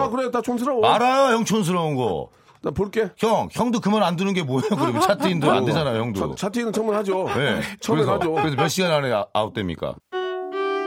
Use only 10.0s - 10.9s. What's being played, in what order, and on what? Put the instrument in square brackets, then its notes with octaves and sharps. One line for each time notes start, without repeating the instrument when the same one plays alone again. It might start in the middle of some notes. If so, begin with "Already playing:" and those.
[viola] F#4 [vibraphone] F#5
[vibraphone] E5
F#4
D4
[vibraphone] E4 [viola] G4